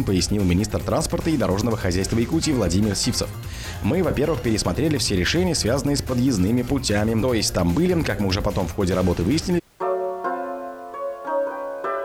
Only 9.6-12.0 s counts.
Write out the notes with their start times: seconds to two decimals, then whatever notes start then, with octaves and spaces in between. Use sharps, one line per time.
9.80 F#3 A3 D5 F5
10.24 C4 F4 B4 A5
10.94 C#5
11.25 C#4 D#4
11.47 B4 G5
11.84 G4 B4 D5 E5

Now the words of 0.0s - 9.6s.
пояснил министр транспорта и дорожного хозяйства Якутии Владимир Сивцев. Мы, во-первых, пересмотрели все решения, связанные с подъездными путями. То есть там были, как мы уже потом в ходе работы выяснили,